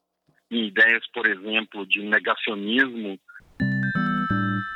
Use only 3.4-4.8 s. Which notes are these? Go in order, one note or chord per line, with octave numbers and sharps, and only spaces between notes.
C3 G3 C4 A6
A6
G6
E3 G3 B3 E6
E6
E6
A2 G3 D4 G6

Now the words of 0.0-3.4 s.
em ideias, por exemplo, de negacionismo